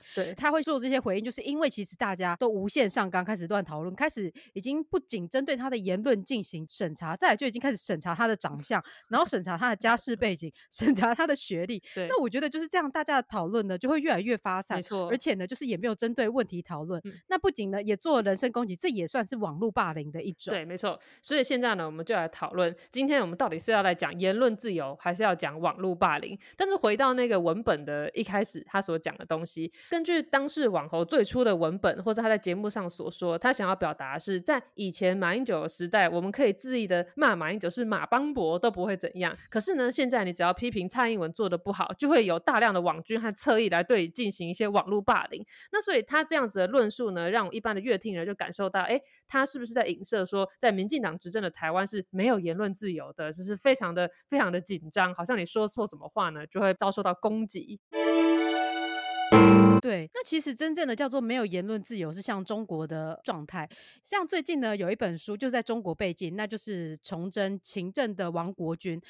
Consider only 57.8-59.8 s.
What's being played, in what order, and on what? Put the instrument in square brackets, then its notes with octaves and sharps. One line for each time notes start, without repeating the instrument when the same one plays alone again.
[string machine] E4 A4 D5
F#5 F#6
[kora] A2 C4 A#4 [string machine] G3